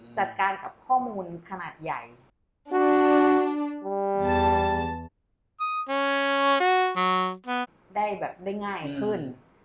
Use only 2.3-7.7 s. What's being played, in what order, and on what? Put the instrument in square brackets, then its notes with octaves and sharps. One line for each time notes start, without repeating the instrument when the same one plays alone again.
[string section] D4 [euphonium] F#4
[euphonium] G3
[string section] E2 A5
[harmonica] D#6
C#4
F#4
F#3
B3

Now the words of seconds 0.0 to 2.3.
จัดการกับข้อมูลขนาดใหญ่